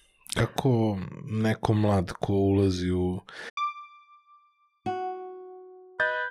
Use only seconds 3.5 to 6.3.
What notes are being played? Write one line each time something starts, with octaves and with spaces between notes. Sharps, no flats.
D6
F#4
B4 D#5 G6 A6